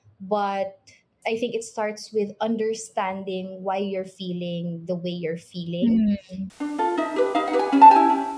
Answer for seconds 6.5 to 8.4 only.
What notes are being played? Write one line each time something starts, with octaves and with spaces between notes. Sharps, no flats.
D4
F4 A4
D#4 E5
G4 B4
D#4 F5
F#5
G4 B4
G#5
C#4 G#5
A5
E4 G4 G#5
C#4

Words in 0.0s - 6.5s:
But I think it starts with understanding why you're feeling the way you're feeling mm-hmm.